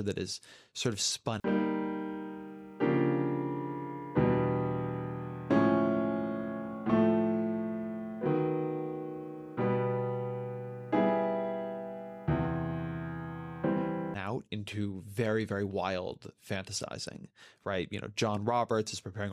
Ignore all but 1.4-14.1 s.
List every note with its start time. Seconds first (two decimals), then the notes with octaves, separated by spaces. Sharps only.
1.44 G3 A#3 D#4
2.80 C#3 F3 A#3 D4 G4
4.15 E2 B2 G3 B3 D4
5.50 A2 F3 G#3 C#4 E4
6.86 A2 F3 A3
8.21 D#3 F#3 B3
9.57 B2 G3 B3
10.92 G3 B3 E4 G#4
12.28 E2 C3 E3
13.64 E3 G3 C4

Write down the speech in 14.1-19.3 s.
out into very, very wild fantasizing, right? You know, John Roberts is preparing